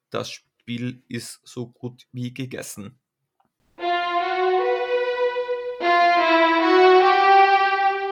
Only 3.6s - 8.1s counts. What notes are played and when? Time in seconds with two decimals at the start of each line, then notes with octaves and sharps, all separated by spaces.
3.81 F4
4.21 F#4
4.62 B4
5.82 F4
6.22 E4
6.62 F#4
7.03 G4